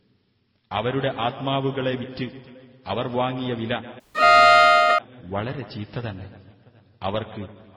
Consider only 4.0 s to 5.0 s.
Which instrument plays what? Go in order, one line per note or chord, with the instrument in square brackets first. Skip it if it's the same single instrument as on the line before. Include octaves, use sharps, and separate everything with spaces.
[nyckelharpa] D#5 F5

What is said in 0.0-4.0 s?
അവരുടെ ആത്മാവുകളെ വിറ്റ് അവർ വാങ്ങിയ വില